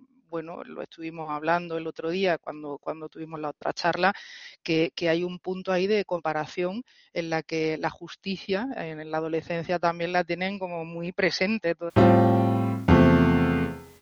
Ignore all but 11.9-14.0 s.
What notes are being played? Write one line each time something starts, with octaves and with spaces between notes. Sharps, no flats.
A2 G3 C4 F4
E2 C3 F3 A3